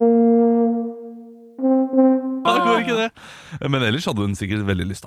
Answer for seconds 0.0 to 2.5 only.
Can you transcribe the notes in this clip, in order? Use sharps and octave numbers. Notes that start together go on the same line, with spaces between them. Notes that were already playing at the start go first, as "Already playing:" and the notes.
Already playing: A#3
C4
C4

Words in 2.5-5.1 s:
det går ikke det. Men ellers hadde hun sikkert veldig lyst.